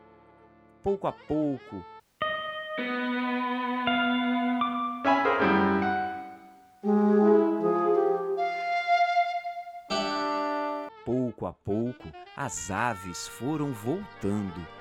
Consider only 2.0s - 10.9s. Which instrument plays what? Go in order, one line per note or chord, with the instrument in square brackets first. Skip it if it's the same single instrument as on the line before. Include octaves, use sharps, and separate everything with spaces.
[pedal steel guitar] D#5
[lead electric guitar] B3
[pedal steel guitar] F5
D6
[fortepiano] C#4 E5 G#5 B5
G#4 A#4 C5 F5
F#2 G3 E4
F#5
[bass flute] G#3 [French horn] G4
[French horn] E4
[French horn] F3 [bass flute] G#4
[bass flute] G4
[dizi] F5
[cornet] D4 [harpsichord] G4 E5 F#5